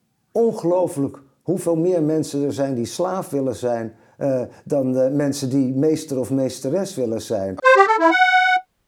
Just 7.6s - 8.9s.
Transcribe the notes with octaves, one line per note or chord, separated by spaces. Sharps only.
C5
G4
A4
E4
F#5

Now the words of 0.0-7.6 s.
ongelooflijk hoeveel meer mensen er zijn die slaaf willen zijn uh, dan de mensen die meester of meesteres willen zijn.